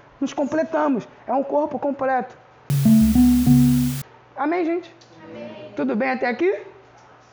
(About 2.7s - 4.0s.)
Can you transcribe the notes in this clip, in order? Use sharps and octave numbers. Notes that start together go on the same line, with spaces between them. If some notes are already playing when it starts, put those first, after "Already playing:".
Already playing: C#3
A3
C#2
B3
C#3 B3